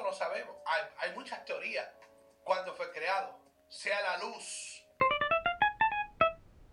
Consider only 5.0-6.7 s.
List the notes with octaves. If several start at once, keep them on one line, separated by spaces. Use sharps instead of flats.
C5
D5
D5
E5
F5
G#5
A5
G#5
E5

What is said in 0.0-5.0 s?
No sabemos. Hay, hay muchas teorías. Cuando fue creado, sea la luz,